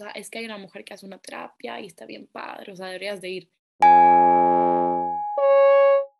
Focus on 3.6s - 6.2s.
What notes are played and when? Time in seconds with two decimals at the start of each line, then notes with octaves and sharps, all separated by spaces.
3.82 F2 G#5
5.39 C#5